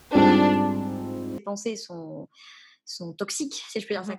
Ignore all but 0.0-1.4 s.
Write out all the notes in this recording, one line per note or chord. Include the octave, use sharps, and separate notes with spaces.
G#2 G3 C4 D4 F4 G#4